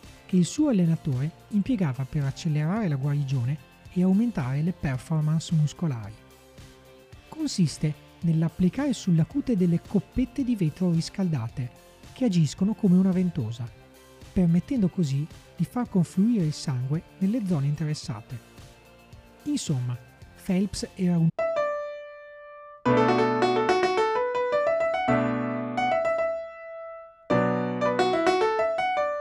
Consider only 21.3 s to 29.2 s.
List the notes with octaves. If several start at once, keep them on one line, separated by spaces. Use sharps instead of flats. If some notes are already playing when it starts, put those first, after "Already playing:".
E5
D5
B2 A3 D4 B4
A4
F#4
A4
F#4
A4
F#4
F#4
A4
B4
B4
D5
E5
E5
F#5
B2 A3 D4 E5
F#5
E5
E5
E5
B2 F#3 B3 D4 D5
D5
B4
F#4
E4
F#4
A4
E5
F#5
D5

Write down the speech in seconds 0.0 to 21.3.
che il suo allenatore impiegava per accelerare la guarigione e aumentare le performance muscolari. Consiste nell'applicare sulla cute delle coppette di vetro riscaldate, che agiscono come una ventosa, permettendo così di far confluire il sangue nelle zone interessate. Insomma, Phelps era un